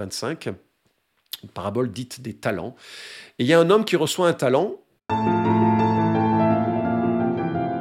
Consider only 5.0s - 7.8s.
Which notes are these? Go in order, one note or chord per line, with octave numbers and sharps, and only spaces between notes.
A2 A5
F3
A2 A#5
F3
A2 A5
E3
A2 G5
E3
E5
A#2 F5
F3
E5
A#2 F5
F3
C3 G5
E3 G5
C3 F5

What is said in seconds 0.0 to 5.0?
25, une parabole dite des talents. Et il y a un homme qui reçoit un talent